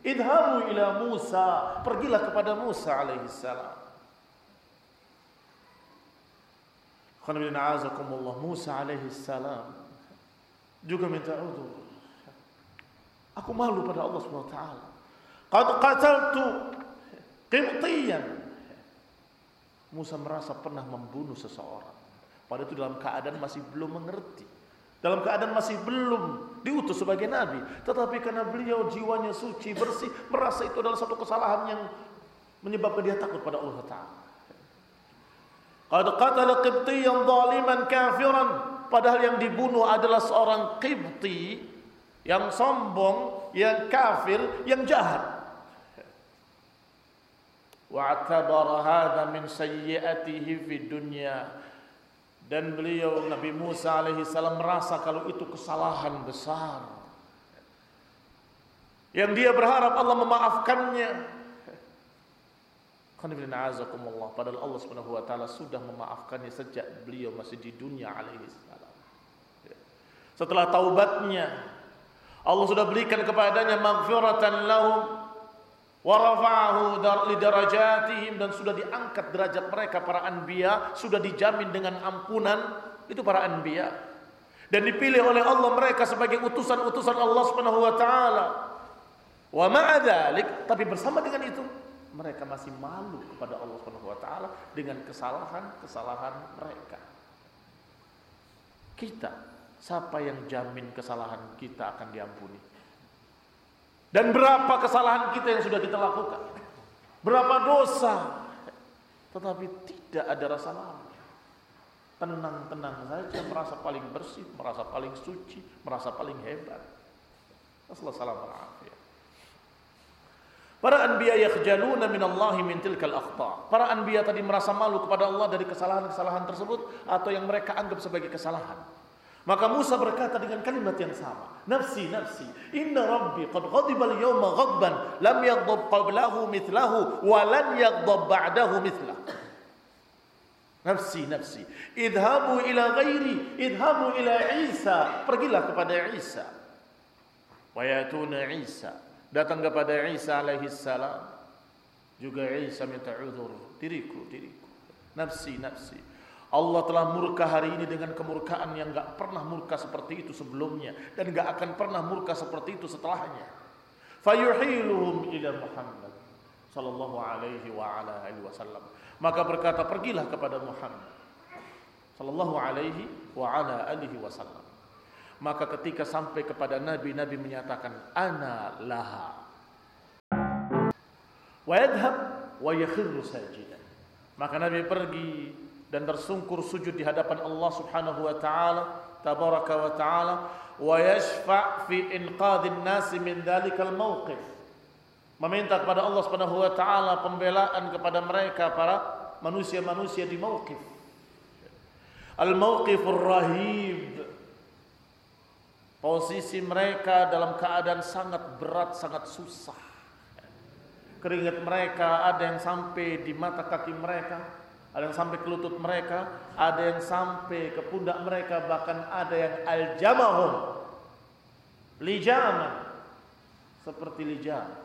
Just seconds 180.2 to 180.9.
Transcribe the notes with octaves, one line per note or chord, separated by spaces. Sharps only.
C#2
C3 E3 A3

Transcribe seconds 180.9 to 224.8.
Wa yadhhab wa sajidan. Maka Nabi pergi dan tersungkur sujud di hadapan Allah Subhanahu wa taala tabaraka wa taala wa yashfa' fi inqadhin nas min dzalikal mauqif meminta kepada Allah Subhanahu wa taala pembelaan kepada mereka para manusia-manusia di mauqif al mauqifur rahib. Posisi mereka dalam keadaan sangat berat sangat susah. Keringat mereka ada yang sampai di mata kaki mereka ada yang sampai ke lutut mereka, ada yang sampai ke pundak mereka, bahkan ada yang aljamahum. Lijaman. Seperti lijam.